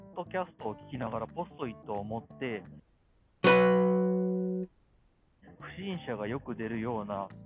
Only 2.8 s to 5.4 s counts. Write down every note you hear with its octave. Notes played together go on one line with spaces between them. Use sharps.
F#3 B4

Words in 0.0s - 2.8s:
ドキャストを聞きながらポストイットを持って、